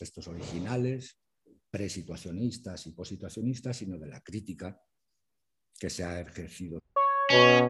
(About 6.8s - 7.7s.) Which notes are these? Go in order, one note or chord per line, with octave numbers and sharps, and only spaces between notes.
C#5
B2 C#4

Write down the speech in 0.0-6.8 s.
textos originales, presituacionistas y posituacionistas, sino de la crítica que se ha ejercido